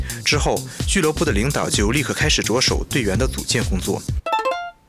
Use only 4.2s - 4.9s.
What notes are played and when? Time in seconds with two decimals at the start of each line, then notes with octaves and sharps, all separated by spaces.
4.26 E5
4.32 A5
4.39 A4
4.45 C5
4.51 F5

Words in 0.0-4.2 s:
之后，俱乐部的领导就立刻开始着手队员的组建工作。